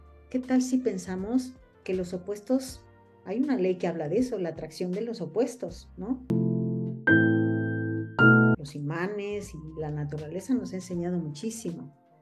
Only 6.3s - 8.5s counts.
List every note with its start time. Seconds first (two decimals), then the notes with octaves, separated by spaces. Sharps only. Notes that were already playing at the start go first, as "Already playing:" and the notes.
Already playing: C3 F3 A3 E4
7.07 A2 E3 A3 C4 G6
8.18 B2 A3 E4 F6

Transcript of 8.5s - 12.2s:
Los imanes y la naturaleza nos ha enseñado muchísimo.